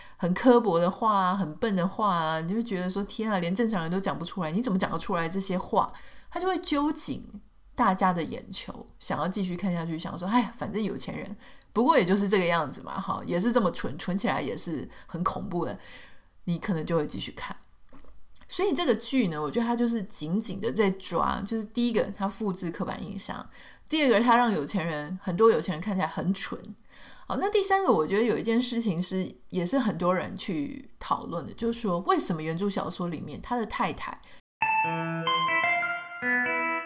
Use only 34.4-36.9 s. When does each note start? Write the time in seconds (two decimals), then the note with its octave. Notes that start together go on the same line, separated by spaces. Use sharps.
34.62 A5
34.84 E3
35.27 C6
35.48 E4
35.64 F5
35.82 F6
36.22 B3
36.46 E4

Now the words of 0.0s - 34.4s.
很刻薄的话啊，很笨的话啊，你就会觉得说：天啊，连正常人都讲不出来，你怎么讲得出来这些话？他就会揪紧。大家的眼球，想要继续看下去，想说，哎呀，反正有钱人，不过也就是这个样子嘛，哈，也是这么蠢，蠢起来也是很恐怖的，你可能就会继续看。所以这个剧呢，我觉得它就是紧紧的在抓，就是第一个，它复制刻板印象；第二个，它让有钱人很多有钱人看起来很蠢。好，那第三个，我觉得有一件事情是，也是很多人去讨论的，就是说，为什么原著小说里面他的太太